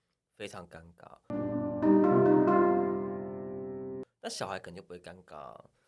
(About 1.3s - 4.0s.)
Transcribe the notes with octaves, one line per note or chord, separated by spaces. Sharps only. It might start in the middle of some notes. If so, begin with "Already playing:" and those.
Already playing: G1 A#2 D4
D4
G3 D#4
F4
C3
D#4
G3
F4